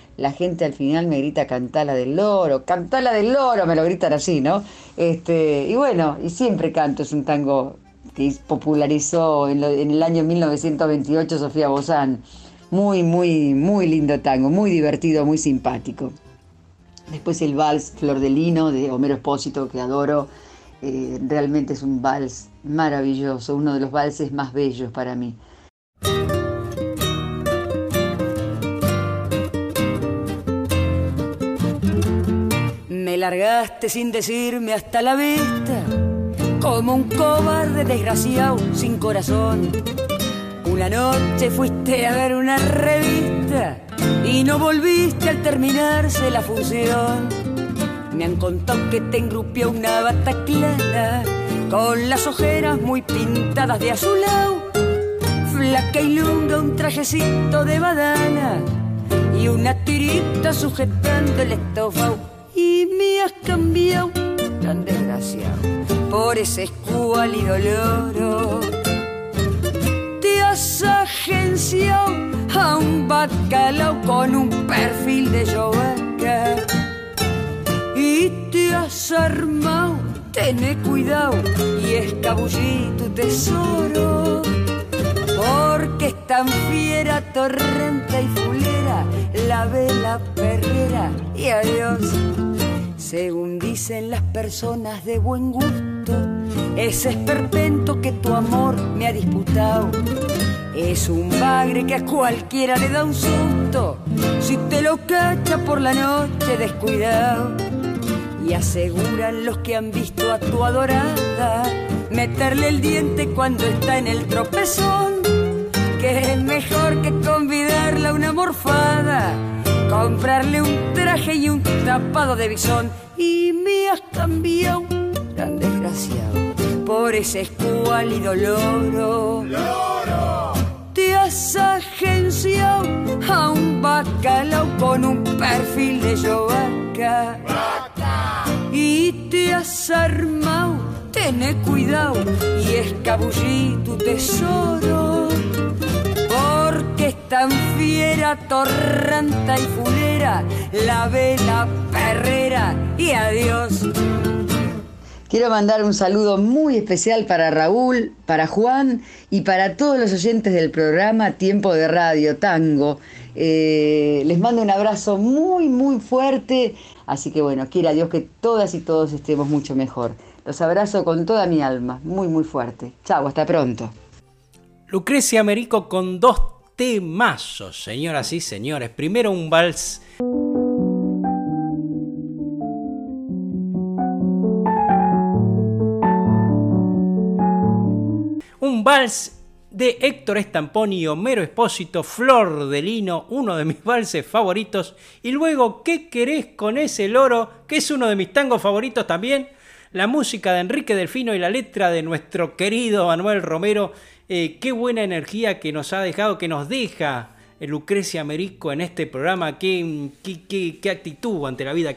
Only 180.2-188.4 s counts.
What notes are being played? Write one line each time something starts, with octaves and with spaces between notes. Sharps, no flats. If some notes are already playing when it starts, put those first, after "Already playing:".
Already playing: B3
D4
B3
F#3
D4
B3 G5
D#3
D4
B3
D#3
D4
A3 F5
C4
C4
F#3
F#3
F#3
C4 F#5
F#3
A3
A3 A5
G#5
F#3 G5
G#5
F#3
A2
A3
A3
F#3 A5
A2
D4
F#3
F#3
A3
F#3 G#5
A2
D4
D#4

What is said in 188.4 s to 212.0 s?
un vals de Héctor Estampón y Homero Espósito, Flor de Lino, uno de mis valses favoritos. Y luego, ¿qué querés con ese loro? Que es uno de mis tangos favoritos también. La música de Enrique Delfino y la letra de nuestro querido Manuel Romero. Eh, qué buena energía que nos ha dejado, que nos deja Lucrecia Merico en este programa. Qué, qué, qué, actitud ante la vida.